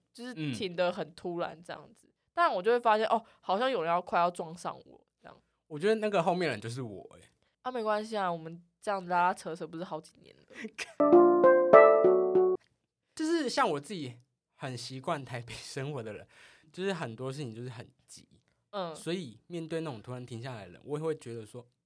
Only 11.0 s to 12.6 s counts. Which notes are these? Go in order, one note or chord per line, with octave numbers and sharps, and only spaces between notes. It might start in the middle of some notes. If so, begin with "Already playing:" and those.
Already playing: D4 D5 E5
F4
C5
A4 D5 E5
F#4
F#4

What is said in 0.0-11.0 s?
就是嗯停的很突然这样子，但我就会发现哦，好像有人要快要撞上我这样。我觉得那个后面人就是我、欸，啊，没关系啊，我们这样拉拉扯扯不是好几年了。